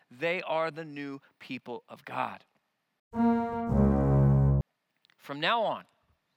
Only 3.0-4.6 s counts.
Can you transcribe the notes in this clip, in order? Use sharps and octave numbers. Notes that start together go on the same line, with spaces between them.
A#3
C#2